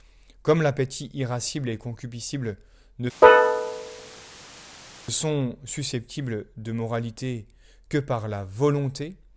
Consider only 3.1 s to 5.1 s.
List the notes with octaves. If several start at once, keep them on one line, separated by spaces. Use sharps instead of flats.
A4 B4 D#5